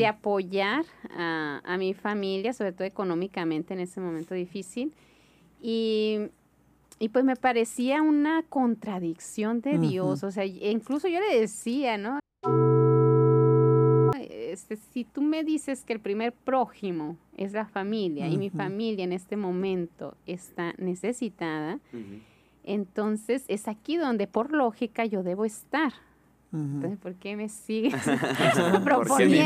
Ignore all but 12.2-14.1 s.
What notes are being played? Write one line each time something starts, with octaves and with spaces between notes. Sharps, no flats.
C3 B3 E4 A4